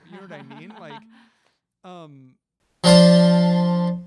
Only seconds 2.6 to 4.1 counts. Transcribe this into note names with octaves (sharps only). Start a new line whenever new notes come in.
F3 D4 F4 C5